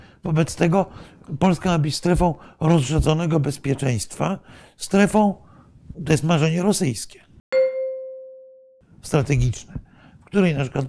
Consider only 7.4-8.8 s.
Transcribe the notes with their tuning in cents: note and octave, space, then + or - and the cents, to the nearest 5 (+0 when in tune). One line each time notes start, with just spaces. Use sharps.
C5 +0